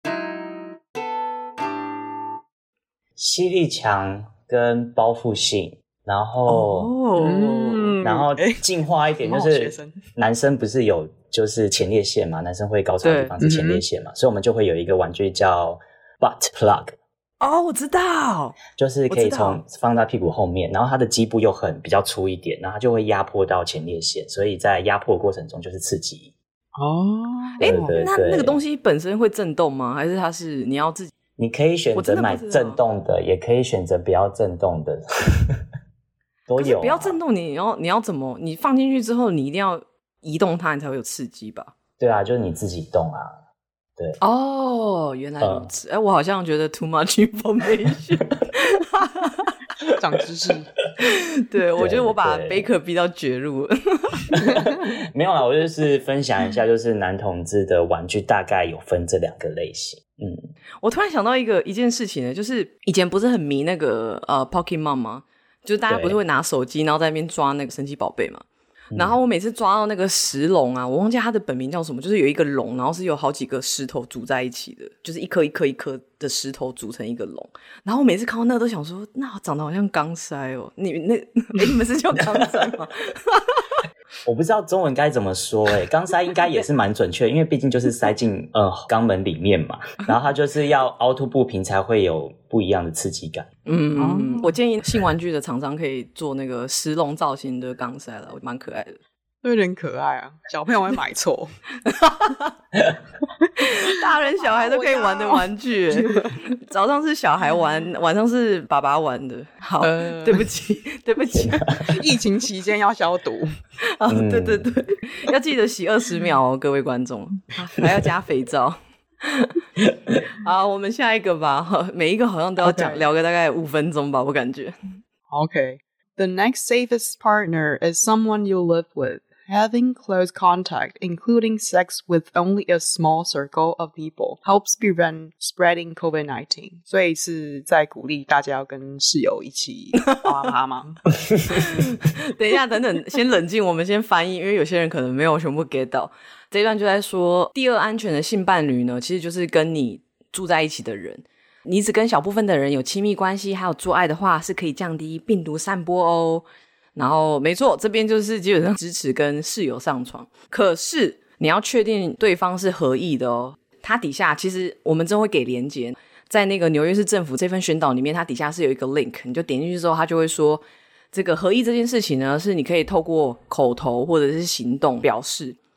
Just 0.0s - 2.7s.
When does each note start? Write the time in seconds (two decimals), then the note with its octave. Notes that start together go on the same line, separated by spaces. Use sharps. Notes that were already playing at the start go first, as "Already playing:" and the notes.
0.05 F#3 G#3 D#4 E4
0.95 B3 A4
1.58 A2 D4 G4